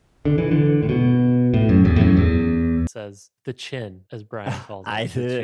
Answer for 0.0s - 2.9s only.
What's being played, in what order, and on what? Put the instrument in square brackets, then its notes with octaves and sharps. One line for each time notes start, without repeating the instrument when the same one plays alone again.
[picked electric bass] D3
E3
D3
A2
B2
A2
F#2
E2
A2
F#2
E2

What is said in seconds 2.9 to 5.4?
says the chin, as Brian calls it. I didn't